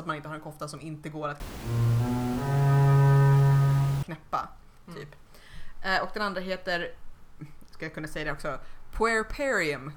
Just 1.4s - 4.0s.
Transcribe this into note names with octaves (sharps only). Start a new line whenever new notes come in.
A#2
B2
C#3